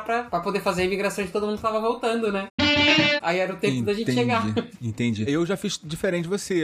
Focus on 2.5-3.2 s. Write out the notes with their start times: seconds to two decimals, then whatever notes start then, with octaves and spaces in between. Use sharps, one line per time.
2.59 D4
2.77 D4
2.87 D#4
2.99 D4